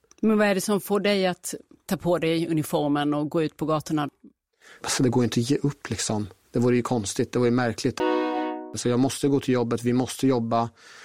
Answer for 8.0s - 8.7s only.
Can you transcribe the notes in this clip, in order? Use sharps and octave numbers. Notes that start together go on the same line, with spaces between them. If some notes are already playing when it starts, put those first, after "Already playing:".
Already playing: B3 D#4 F#4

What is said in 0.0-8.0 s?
Men vad är det som får dig att ta på dig uniformen och gå ut på gatorna? Alltså det går inte att ge upp liksom. Det vore ju konstigt, det vore märkligt.